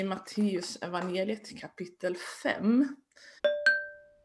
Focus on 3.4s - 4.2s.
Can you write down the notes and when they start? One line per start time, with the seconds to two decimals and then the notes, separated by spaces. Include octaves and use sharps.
3.44 D5
3.66 G6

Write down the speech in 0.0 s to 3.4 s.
i Matteus evangeliet kapitel 5,